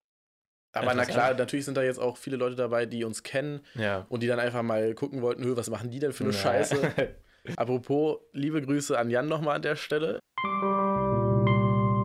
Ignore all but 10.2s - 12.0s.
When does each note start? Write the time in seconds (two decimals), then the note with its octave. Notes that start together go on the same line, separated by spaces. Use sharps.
10.38 C6
10.44 G3 D6
10.62 G3
10.79 G3
10.96 C2
11.12 A#2
11.30 C2
11.47 C6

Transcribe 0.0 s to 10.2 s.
Aber na klar, natürlich sind da jetzt auch viele Leute dabei, die uns kennen Ja. und die dann einfach mal gucken wollten, "Hö, was machen die denn für eine Ja. Scheiße? Apropos, liebe Grüße an Jan nochmal an der Stelle.